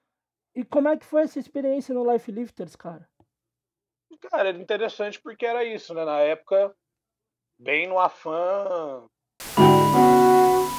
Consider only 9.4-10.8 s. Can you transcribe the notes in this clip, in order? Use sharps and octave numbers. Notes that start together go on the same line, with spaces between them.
G#2 D3 G3 E4 F#4 G5 B5
B3 C#4 F#4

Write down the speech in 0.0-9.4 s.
E como é que foi essa experiência no Life Lifters, cara? Cara, era interessante porque era isso, né? Na época, bem no afã